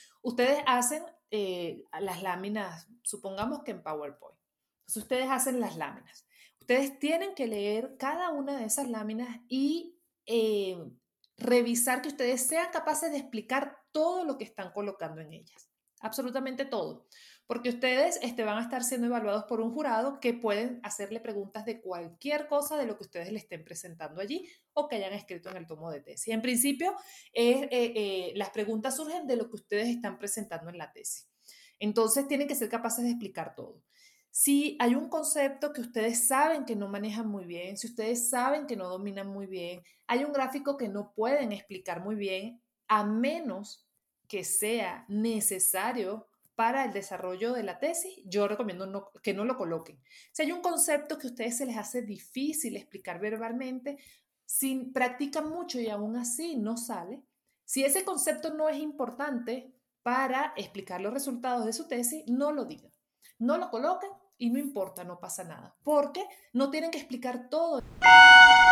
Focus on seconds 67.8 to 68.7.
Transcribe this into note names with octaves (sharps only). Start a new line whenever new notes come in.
F#5 A#5 C7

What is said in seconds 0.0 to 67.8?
ustedes hacen las láminas, supongamos que en PowerPoint. Ustedes hacen las láminas. Ustedes tienen que leer cada una de esas láminas y eh, revisar que ustedes sean capaces de explicar todo lo que están colocando en ellas. Absolutamente todo. Porque ustedes este, van a estar siendo evaluados por un jurado que pueden hacerle preguntas de cualquier cosa de lo que ustedes le estén presentando allí o que hayan escrito en el tomo de tesis. En principio, eh, eh, las preguntas surgen de lo que ustedes están presentando en la tesis. Entonces, tienen que ser capaces de explicar todo. Si hay un concepto que ustedes saben que no manejan muy bien, si ustedes saben que no dominan muy bien, hay un gráfico que no pueden explicar muy bien, a menos que sea necesario para el desarrollo de la tesis, yo recomiendo que no lo coloquen. Si hay un concepto que a ustedes se les hace difícil explicar verbalmente, si practican mucho y aún así no sale, si ese concepto no es importante para explicar los resultados de su tesis, no lo digan. No lo coloquen y no importa, no pasa nada, porque no tienen que explicar todo